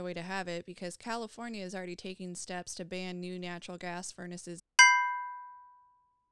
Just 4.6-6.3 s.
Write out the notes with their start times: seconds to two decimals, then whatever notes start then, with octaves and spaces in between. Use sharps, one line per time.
4.79 B5 G6 C7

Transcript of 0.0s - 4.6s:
way to have it because California is already taking steps to ban new natural gas furnaces